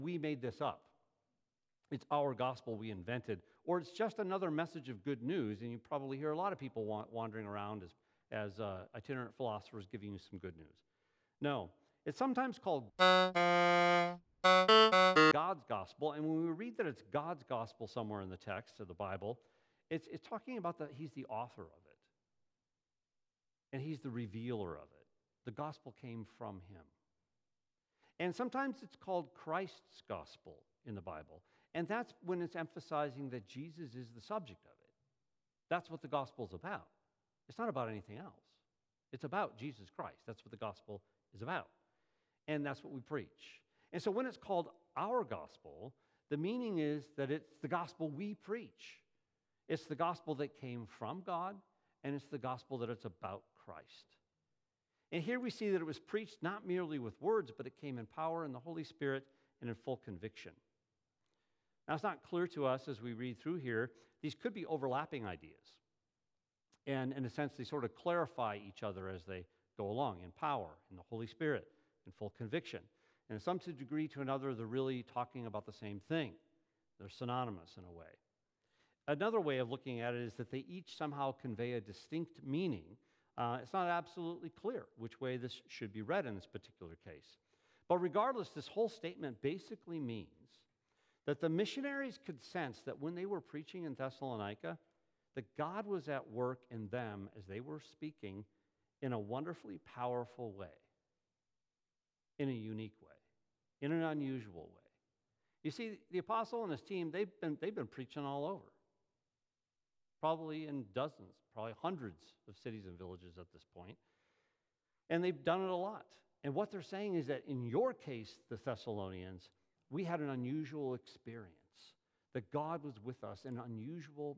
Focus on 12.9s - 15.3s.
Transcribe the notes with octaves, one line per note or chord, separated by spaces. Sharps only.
F#3
F3
F#3
A3
F#3
D#3